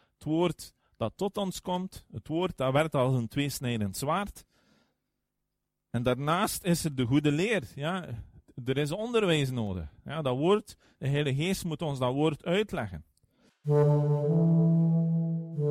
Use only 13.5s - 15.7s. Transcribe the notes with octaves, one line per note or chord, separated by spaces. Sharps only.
D3
D3
D3
E3
D3